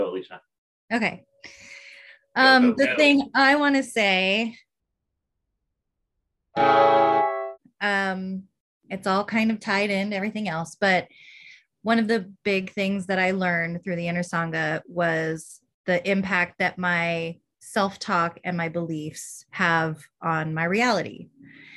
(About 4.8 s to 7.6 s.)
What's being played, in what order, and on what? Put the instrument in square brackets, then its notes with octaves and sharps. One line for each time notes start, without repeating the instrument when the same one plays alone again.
[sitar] A2 C#3 [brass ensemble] G4 C#5 E5 [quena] G#5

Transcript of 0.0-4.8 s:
Go, Alicia. Okay. Um, go, go, the go. thing I want to say,